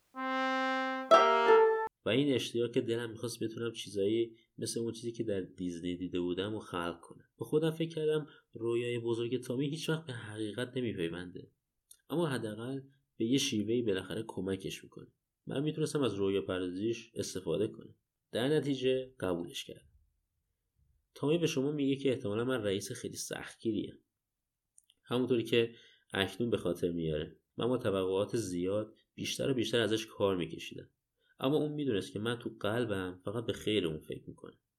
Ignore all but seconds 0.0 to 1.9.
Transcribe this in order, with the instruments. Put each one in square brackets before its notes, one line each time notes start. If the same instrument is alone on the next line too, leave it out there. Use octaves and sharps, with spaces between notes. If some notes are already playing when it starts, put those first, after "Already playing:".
[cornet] C4
[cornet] A#3 [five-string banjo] G4 E5
[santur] A4 A5